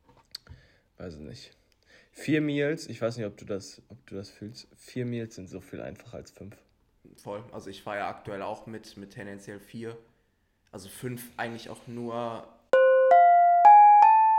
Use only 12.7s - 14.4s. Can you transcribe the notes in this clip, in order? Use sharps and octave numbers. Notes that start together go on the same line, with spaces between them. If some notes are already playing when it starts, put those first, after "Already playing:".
C5
F5
G#5
A5